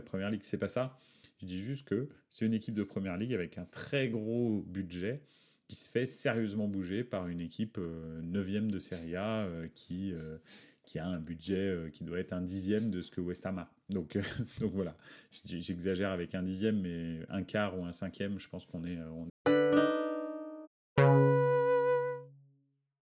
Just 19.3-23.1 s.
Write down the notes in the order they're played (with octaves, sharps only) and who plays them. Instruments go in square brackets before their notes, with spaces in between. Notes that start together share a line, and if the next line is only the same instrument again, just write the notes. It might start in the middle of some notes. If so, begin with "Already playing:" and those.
[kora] D3 [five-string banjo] B4
[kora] D4 D#4
[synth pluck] C#3 [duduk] B4